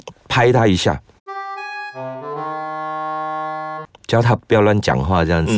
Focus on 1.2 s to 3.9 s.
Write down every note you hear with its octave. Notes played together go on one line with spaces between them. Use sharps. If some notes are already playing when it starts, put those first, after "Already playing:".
G4
G#5
C3
D3
D#3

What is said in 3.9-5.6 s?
叫他不要乱讲话这样子。